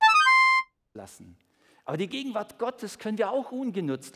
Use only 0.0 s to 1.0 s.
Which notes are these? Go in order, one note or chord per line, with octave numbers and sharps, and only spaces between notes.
A5
E6
D#6
G6
C6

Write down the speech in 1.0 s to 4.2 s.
lassen. Aber die Gegenwart Gottes können wir auch ungenutzt